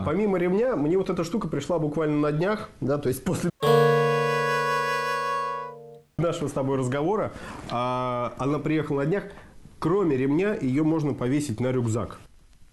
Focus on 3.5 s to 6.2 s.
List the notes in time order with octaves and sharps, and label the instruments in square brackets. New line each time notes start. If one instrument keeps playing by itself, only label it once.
[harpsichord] D3 A#3 [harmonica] B4 C#5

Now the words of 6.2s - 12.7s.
нашего с тобой разговора, а, она приехала на днях. Кроме ремня, ее можно повесить на рюкзак.